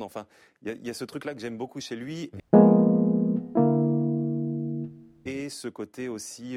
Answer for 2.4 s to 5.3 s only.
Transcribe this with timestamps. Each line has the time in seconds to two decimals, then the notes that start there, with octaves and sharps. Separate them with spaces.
2.53 F3 G#3 A#3 B3
3.55 D3 A#3 E4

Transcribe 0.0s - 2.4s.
Enfin, il y, a ce truc-là que j'aime beaucoup chez lui mmh.